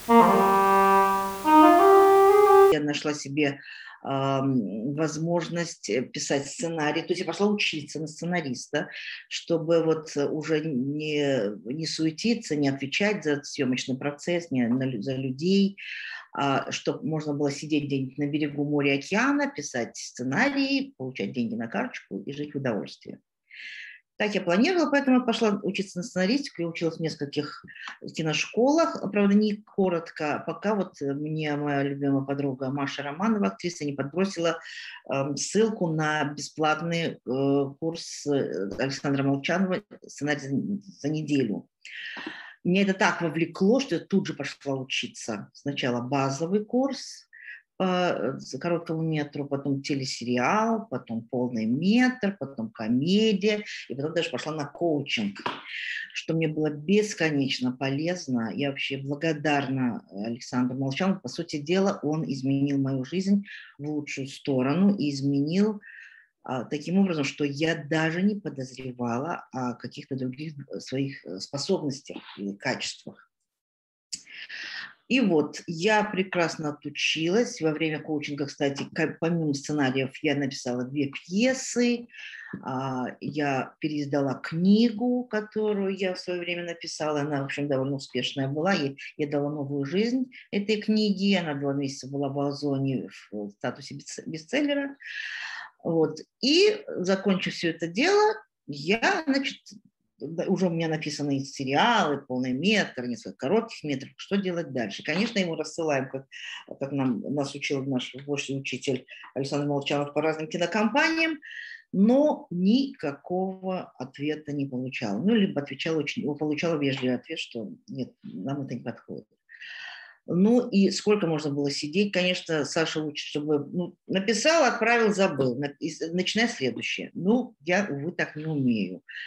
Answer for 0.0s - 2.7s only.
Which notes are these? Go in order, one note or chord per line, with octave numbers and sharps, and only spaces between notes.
A#3
F3
G3
D#4
F4
G4
G#4
G4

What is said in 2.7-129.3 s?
Я нашла себе возможность э, писать сценарий. То есть я пошла учиться на сценариста, чтобы вот уже не, не суетиться, не отвечать за съемочный процесс, не на, за людей, а чтобы можно было сидеть где-нибудь на берегу моря океана, писать сценарии, получать деньги на карточку и жить в удовольствии. Так я планировала, поэтому я пошла учиться на сценаристику, я училась в нескольких киношколах, правда, не коротко, пока вот мне моя любимая подруга Маша Романова, актриса, не подбросила э, ссылку на бесплатный э, курс э, Александра Молчанова «Сценарий за неделю». Меня это так вовлекло, что я тут же пошла учиться. Сначала базовый курс, по э, короткому метру, потом телесериал, потом полный метр, потом комедия, и потом даже пошла на коучинг, что мне было бесконечно полезно. Я вообще благодарна Александру Молчанову. По сути дела, он изменил мою жизнь в лучшую сторону и изменил а, таким образом, что я даже не подозревала о каких-то других своих э, способностях и качествах. И вот я прекрасно отучилась. Во время коучинга, кстати, помимо сценариев, я написала две пьесы, а, я переиздала книгу, которую я в свое время написала. Она, в общем, довольно успешная была. Я, я дала новую жизнь этой книге. Она два месяца была в Озоне в статусе бестселлера. Вот. И, закончив все это дело, я, значит, уже у меня написаны сериалы, полный метр, несколько коротких метров, что делать дальше? Конечно, ему рассылаем, как, как нам, нас учил наш вождь учитель Александр Молчанов по разным кинокомпаниям, но никакого ответа не получал. Ну, либо отвечал очень, получал вежливый ответ, что нет, нам это не подходит. Ну и сколько можно было сидеть? Конечно, Саша лучше, чтобы ну, написал, отправил, забыл. Начинай следующее. Ну, я, увы, так не умею.